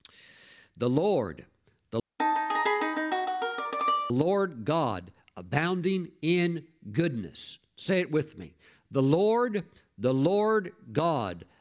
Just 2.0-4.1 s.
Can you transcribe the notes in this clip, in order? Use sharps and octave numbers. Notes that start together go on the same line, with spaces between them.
D#4 A5
D#4
G#4 A#5
G#4 B5
D#4
D#4
F#4
F#4
A#4
D5
D5
D6
D5